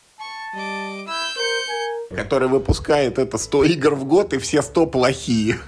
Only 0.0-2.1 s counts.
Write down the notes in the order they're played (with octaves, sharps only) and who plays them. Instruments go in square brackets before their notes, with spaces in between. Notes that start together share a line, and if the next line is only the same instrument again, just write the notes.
[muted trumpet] A5 [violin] C#6
[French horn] G3 [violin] D#5 D6
[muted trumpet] E4 [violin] E6 G6
[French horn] A#4 [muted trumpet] C5 [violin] G6 C#7
[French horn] A#4 [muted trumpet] G#5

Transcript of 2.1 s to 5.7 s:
Который выпускает это 100 игр в год, и все 100 плохие.